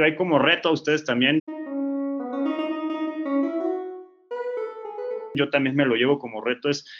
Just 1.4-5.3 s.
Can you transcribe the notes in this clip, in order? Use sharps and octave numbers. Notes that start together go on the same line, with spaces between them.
D#4
C#4
B3
C#4
D#4
D#4
D#4
D#4
D#4
C#4
E4
F#4
B4
A4
G#4
B4
A4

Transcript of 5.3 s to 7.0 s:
yo también me lo llevo como reto, es